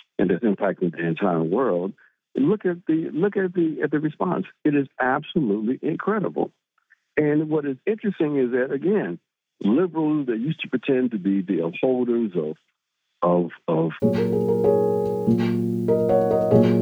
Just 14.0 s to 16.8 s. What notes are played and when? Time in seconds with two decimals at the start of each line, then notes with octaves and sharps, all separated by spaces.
14.02 A#2 F#3 G#4 C#5
14.18 A#4
14.32 G#4
14.48 A#4
14.64 G#4 C#5
15.27 A#2 F#3
15.88 A#4 D#5
16.09 C#5 F#5
16.31 A#4 D#5
16.51 A#2 F#3 G#4 C#5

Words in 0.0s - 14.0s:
and that's impacting the entire world, look at the look at the at the response. It is absolutely incredible. And what is interesting is that again, liberals that used to pretend to be the upholders of of of